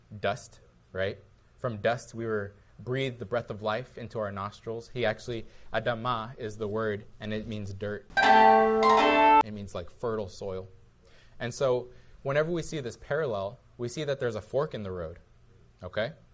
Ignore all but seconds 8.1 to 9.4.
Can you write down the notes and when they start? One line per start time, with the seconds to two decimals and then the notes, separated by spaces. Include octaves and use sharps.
8.17 G5
8.22 A3 D4 G4 A5
8.83 C6
8.89 A#5
8.97 A3 D4 A4 A5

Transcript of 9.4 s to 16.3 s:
It means like fertile soil. And so, whenever we see this parallel, we see that there's a fork in the road. Okay?